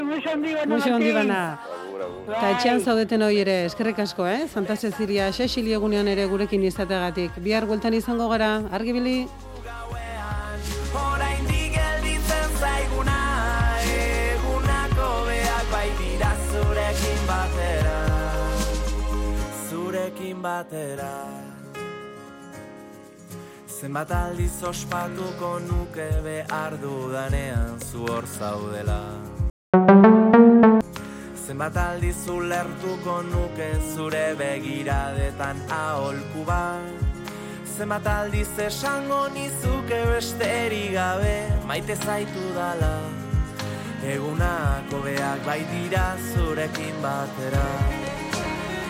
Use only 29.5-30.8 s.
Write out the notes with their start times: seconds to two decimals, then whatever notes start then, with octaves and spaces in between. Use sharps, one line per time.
29.74 F#3
29.88 G3
30.04 A3
30.33 A#3
30.63 A3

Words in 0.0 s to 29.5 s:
Muso handi bana, Muxo handi Martin. bana. Agur, agur. Eta etxean zaudeten hori ere, eskerrik asko, eh? Santa Cecilia, Xexili egunean ere gurekin izategatik. Bihar bueltan izango gara, argibili? Oraindik gelditzen zaiguna Egunako beak bai dira zurekin batera Zurekin batera Zenbat aldiz ospatuko nuke behar dudanean zu hor zaudela.